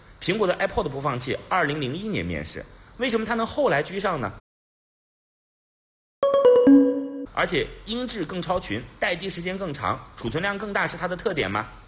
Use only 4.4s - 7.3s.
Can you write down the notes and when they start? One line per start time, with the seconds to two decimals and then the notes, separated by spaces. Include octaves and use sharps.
6.23 C#5
6.34 C#5
6.45 B4
6.56 B4
6.67 C#4